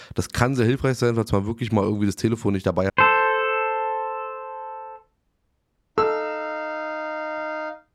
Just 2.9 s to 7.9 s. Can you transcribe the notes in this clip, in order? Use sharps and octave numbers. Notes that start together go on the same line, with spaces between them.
A4 C5
D#4 A4 F5 E6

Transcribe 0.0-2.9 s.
Das kann sehr hilfreich sein, falls man wirklich mal irgendwie das Telefon Telefon nicht dabei